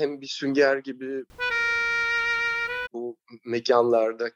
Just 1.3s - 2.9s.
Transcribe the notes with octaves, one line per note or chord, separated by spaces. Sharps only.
B4
A#4
B4